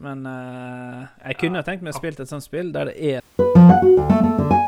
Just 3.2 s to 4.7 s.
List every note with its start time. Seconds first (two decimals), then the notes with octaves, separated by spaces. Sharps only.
3.39 B4
3.55 F3
3.69 F#5
3.82 F#4
3.97 D2
4.10 A3
4.24 A3
4.38 D3
4.51 G#5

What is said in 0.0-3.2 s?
Men uh, jeg kunne ja, tenkt meg å spille et sånt spill der det er